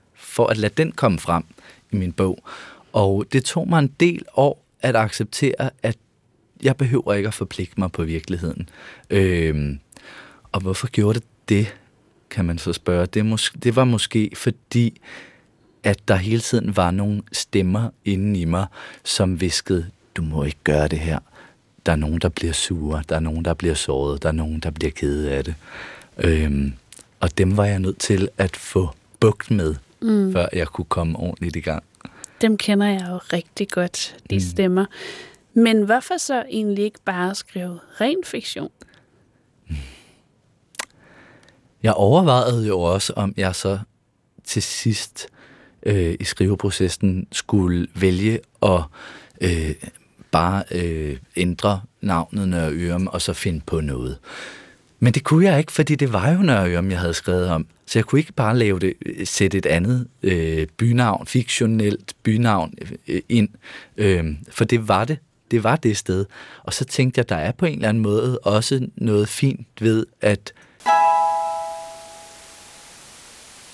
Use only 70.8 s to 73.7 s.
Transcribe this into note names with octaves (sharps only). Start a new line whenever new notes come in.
E5 G#5 B5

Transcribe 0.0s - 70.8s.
for at lade den komme frem i min bog. Og det tog mig en del år at acceptere, at jeg behøver ikke at forpligte mig på virkeligheden. Øhm, og hvorfor gjorde det det, kan man så spørge. Det, mås- det var måske fordi, at der hele tiden var nogle stemmer inde i mig, som viskede, du må ikke gøre det her. Der er nogen, der bliver sure, der er nogen, der bliver såret, der er nogen, der bliver kede af det. Øhm, og dem var jeg nødt til at få bugt med, mm. før jeg kunne komme ordentligt i gang. Dem kender jeg jo rigtig godt, de mm. stemmer. Men hvorfor så egentlig ikke bare skrive ren fiktion? Jeg overvejede jo også, om jeg så til sidst øh, i skriveprocessen skulle vælge at øh, bare øh, ændre navnet Nørre Ørum og så finde på noget. Men det kunne jeg ikke, fordi det var jo Nørre jeg havde skrevet om. Så jeg kunne ikke bare lave det, øh, sætte et andet øh, bynavn, fiktionelt bynavn øh, ind, øh, for det var det. Det var det sted. Og så tænkte jeg, der er på en eller anden måde også noget fint ved at